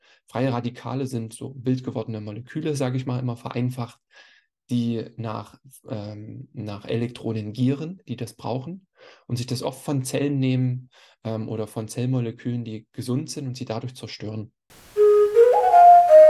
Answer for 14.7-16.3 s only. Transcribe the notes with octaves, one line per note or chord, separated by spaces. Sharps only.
G#4
A#4
B4
G#5
F#5
F5
D#5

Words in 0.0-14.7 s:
freie Radikale sind so wild gewordene Moleküle, sage ich mal immer vereinfacht, die nach, ähm, nach Elektronen gieren, die das brauchen und sich das oft von Zellen nehmen ähm, oder von Zellmolekülen, die gesund sind und sie dadurch zerstören.